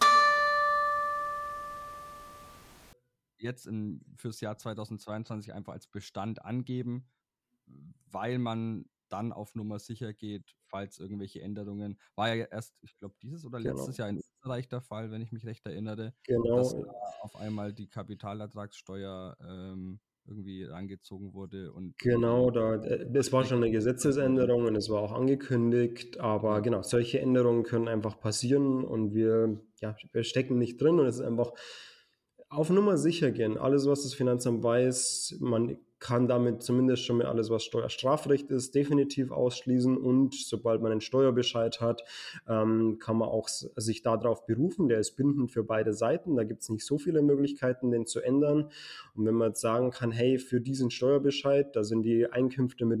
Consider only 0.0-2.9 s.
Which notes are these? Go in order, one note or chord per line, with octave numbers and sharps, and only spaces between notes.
D5 D6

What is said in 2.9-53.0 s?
jetzt in, fürs Jahr 2022 einfach als Bestand angeben, weil man dann auf Nummer sicher geht, falls irgendwelche Änderungen. War ja erst, ich glaube, dieses oder genau. letztes Jahr in Österreich der Fall, wenn ich mich recht erinnere, genau. dass da auf einmal die Kapitalertragssteuer ähm, irgendwie rangezogen wurde. Und genau, da, es war schon eine Gesetzesänderung und es war auch angekündigt, aber genau, solche Änderungen können einfach passieren und wir, ja, wir stecken nicht drin und es ist einfach auf Nummer sicher gehen. Alles, was das Finanzamt weiß, man kann damit zumindest schon mal alles, was Steuerstrafrecht ist, definitiv ausschließen und sobald man einen Steuerbescheid hat, ähm, kann man auch sich darauf berufen. Der ist bindend für beide Seiten. Da gibt es nicht so viele Möglichkeiten, den zu ändern. Und wenn man jetzt sagen kann, hey, für diesen Steuerbescheid, da sind die Einkünfte mit